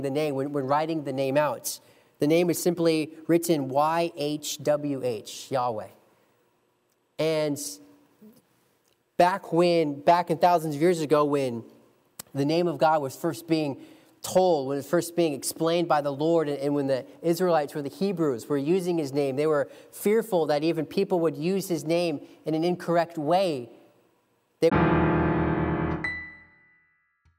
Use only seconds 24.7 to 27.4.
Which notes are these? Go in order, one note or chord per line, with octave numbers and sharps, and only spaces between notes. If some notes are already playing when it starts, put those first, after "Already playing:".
E1 D#2 E3 F3 G3
B6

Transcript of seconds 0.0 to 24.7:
the name, when, when writing the name out. The name is simply written Y H W H, Yahweh. And back when, back in thousands of years ago, when the name of God was first being told, when it was first being explained by the Lord, and, when the Israelites or the Hebrews were using his name, they were fearful that even people would use his name in an incorrect way. They